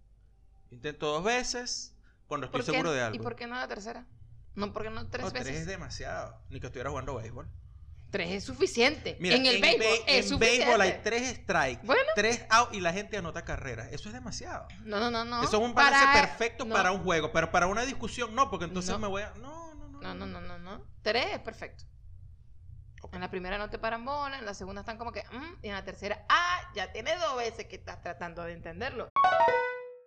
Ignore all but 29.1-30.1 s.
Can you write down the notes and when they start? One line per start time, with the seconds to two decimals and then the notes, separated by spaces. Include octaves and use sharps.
29.16 C#6
29.24 F#5
29.32 E5
29.40 A#5
29.48 B4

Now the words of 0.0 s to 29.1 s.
Intento dos veces cuando estoy ¿Por qué- seguro de algo. ¿Y por qué no la tercera? No, porque no tres No, tres veces. es demasiado. Ni que estuviera jugando béisbol. Tres es suficiente. Mira, en el béisbol be- es en béisbol hay tres strikes, Bueno. tres out y la gente anota carreras. Eso es demasiado. No, no, no, no. Eso es un balance Para- perfecto no. para un juego, pero para una discusión no, porque entonces No. me voy a. No, no, no. No, no, no, no, no. Tres es perfecto. En la primera no te paran bola, en la segunda están como que, "Mm", y en la tercera, ah, ya tienes dos veces que estás tratando de entenderlo.